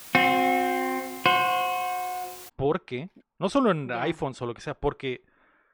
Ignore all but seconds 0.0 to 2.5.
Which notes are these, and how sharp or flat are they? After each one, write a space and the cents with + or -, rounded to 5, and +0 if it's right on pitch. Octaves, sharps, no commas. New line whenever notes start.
C4 +0 F#4 -40
F#4 -25 C5 +0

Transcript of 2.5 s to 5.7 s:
Porque, no solo en iPhones o lo que sea, porque